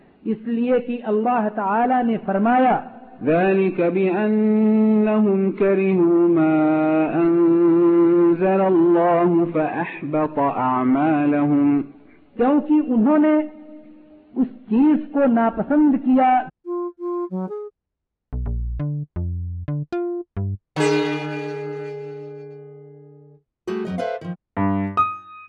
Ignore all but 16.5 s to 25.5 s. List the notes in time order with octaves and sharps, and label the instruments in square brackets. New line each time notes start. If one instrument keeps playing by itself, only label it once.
[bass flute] F4
F4
F#3
G#4
[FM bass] B1
A#1
D3
F2
D3
F4
G2
[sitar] D3 G#4
[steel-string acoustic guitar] G3 A3 F#4 G#4
F2 D#3 F#3 D#5
A4 B4 C5 D5 E5 F5
D#3 F3
[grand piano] G2
D#6